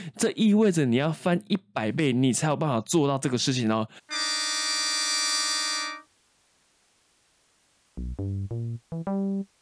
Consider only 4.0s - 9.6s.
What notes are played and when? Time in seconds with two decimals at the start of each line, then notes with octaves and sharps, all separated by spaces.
4.12 D4 D#4 D6
7.97 B1
8.19 G2
8.51 A#2
8.92 E3
9.07 G3